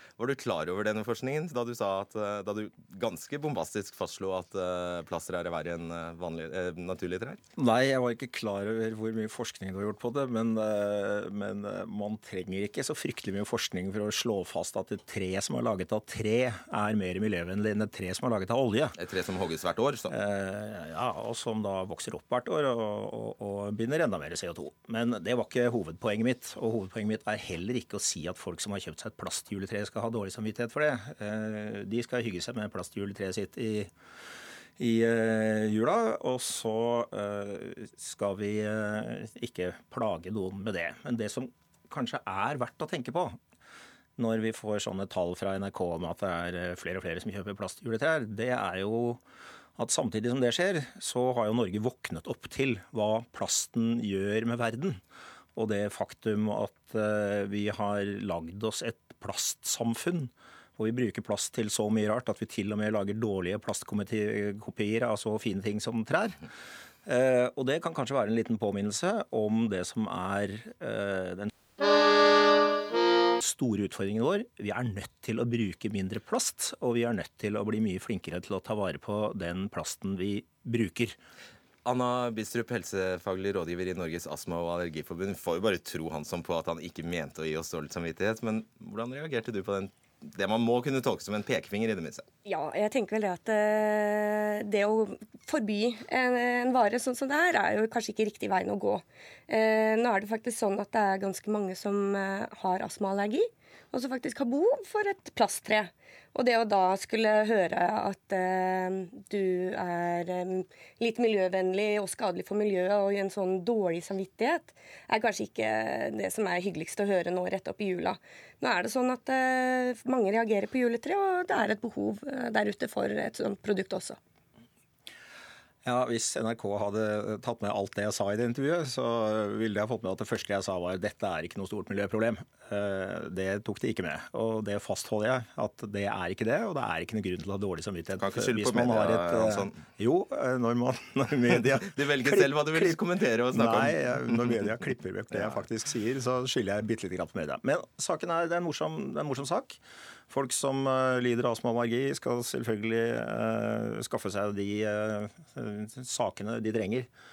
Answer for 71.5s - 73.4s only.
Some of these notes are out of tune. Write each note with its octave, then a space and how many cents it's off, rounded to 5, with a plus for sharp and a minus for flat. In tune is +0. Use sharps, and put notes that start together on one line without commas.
G#3 +0 D4 +10 D5 +0
F3 +0 A#3 +0